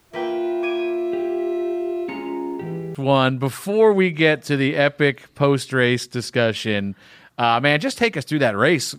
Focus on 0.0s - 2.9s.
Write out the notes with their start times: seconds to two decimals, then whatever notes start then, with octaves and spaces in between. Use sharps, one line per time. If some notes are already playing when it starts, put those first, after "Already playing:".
0.13 A#3 F4 B4 E5 G5
0.63 D6 G#6 D#7
1.13 G4
2.08 G#3 C#4 F4 A#5 C#7
2.59 E3 F3 G4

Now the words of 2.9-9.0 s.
One, before we get to the epic post race discussion, uh, man, just take us through that race.